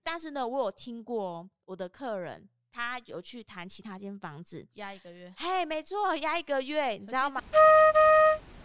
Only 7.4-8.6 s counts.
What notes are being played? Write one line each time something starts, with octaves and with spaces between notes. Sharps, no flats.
D#5
D#5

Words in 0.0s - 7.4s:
但是呢，我有听过我的客人，他有去谈其他间房子，押一个月。嘿，没错，押一个月，你知道吗？